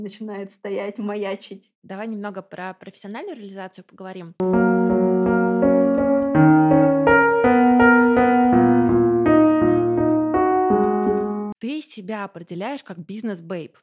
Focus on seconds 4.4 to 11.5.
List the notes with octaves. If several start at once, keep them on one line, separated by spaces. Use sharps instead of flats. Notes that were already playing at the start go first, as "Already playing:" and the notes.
Already playing: F#3
A#3
F#3
A#3
C#4
C#4
D#3
C#4
A#4
B3
A#4
B3
A#2
A#2
D#4
A#2
D#4
F#4
G#3
G#3